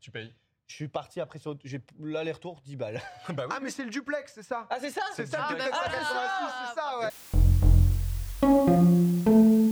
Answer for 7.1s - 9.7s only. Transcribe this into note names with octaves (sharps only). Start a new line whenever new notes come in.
F1
F1
C#4
F3
A3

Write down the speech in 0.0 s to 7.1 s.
Tu payes. Je suis parti après sur j'ai l'aller-retour 10 balles. bah oui. Ah, mais c'est le duplex, c'est ça? Ah c'est ça? C'est ça, Ah, le bah, duplex ah, A86, c'est ça, Eh ouais.